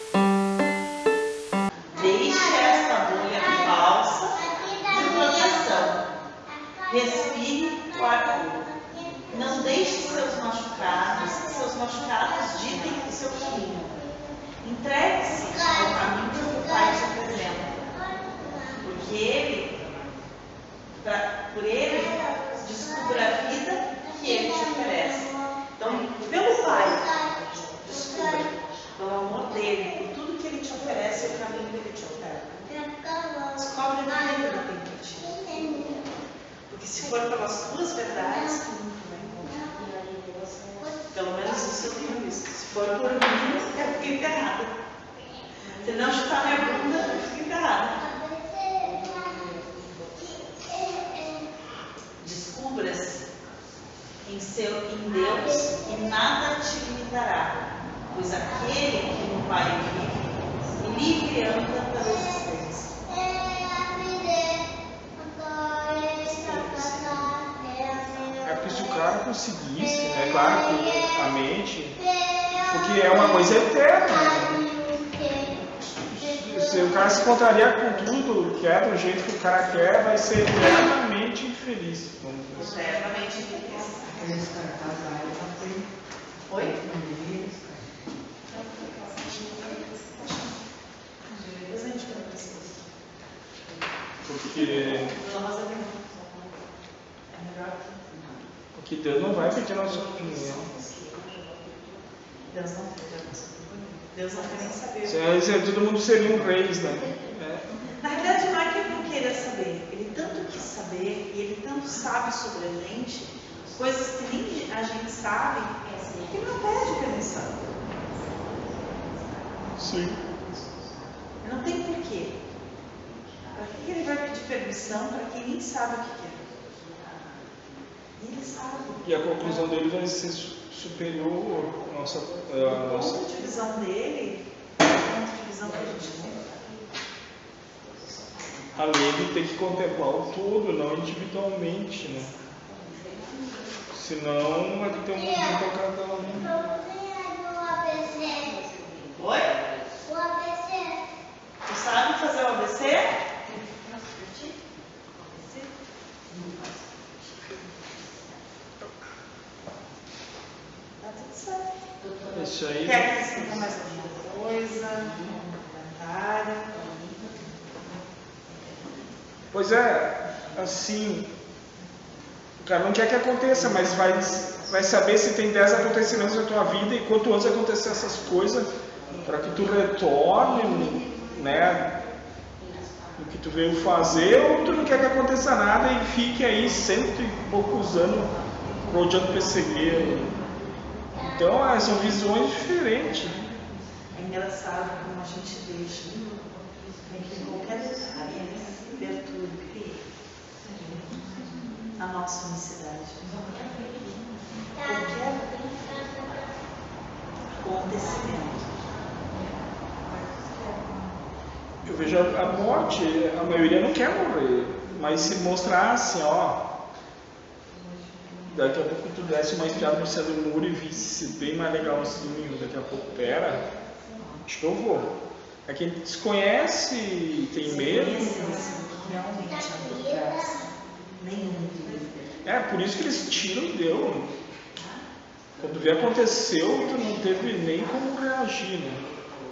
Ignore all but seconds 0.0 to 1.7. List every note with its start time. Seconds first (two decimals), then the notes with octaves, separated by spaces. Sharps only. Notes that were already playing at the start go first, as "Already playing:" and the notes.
Already playing: A4
0.14 G3
0.59 D4
1.06 A4
1.53 G3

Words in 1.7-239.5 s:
Deixe esta bolha falsa de proteção. Respire o ar. Não deixe seus machucados, seus machucados ditem o seu caminho. Entregue-se ao caminho que o Pai te apresenta. Porque Ele pra, por ele, descubra a vida que ele te oferece. Então, pelo Pai, descubra, pelo amor dele, por tudo que ele te oferece, o caminho que ele te oferece. Descobre a vida que ele tem para ti. Porque se for pelas tuas verdades, tu nunca vai encontrar. Pelo menos isso eu tenho visto. Se for por mim, eu fico enterrada. Se não chutar minha bunda, eu fico enterrada. Descubra-se em, seu, em Deus e nada te limitará, pois aquele que no Pai vive, livre anda pela conseguisse, é claro que a mente, porque é uma coisa eterna. né? Se o cara se contraria com tudo, quer do jeito que o cara quer, vai ser eternamente infeliz. Extremamente infeliz. Oi? Porque, É melhor porque Deus não vai pedir nossa opinião. Deus não quer a nossa opinião. Deus não quer nem saber. Senão, se- todo mundo seria um reis, né? É. Na realidade, não é que ele não queira saber. Ele tanto quis saber e ele tanto sabe sobre a gente, coisas que nem a gente sabe, que ele não pede permissão. Sim. Não tem porquê. Para que ele vai pedir permissão para quem nem sabe o que quer? E ele sabe. E a conclusão dele vai ser su- superior à nossa. à O nossa... ponto de visão dele é o ponto de visão que a gente tem. A lei ele tem que contemplar o todo, não individualmente, né? Senão vai ter um mundo para cada um. Oi? Tu sabe fazer o ABC? Tá tudo certo. Isso aí. Quer acrescentar mais alguma coisa? Comentário? Pois é, assim. O cara não quer que aconteça, mas vai, vai saber se tem 10 acontecimentos na tua vida e quanto antes acontecer essas coisas, para que tu retorne, né? O que tu veio fazer, ou tu não quer que aconteça nada e fique aí cento e poucos anos rodeando pessegueiro. Então, é, são visões diferentes. É engraçado como a gente deixa em que qualquer detalhe perturbe a nossa unicidade. Qualquer acontecimento. Eu vejo a, a morte, a maioria não quer morrer, mas se mostrar assim, ó, daqui a pouco tu desse uma espiada por cima do muro e visse bem mais legalzinho, daqui a pouco, pera, acho que eu vou. É quem desconhece e tem medo, realmente é. Nenhum. é por isso que eles tiram e deu. Quando vê aconteceu, tu não teve nem como reagir, né?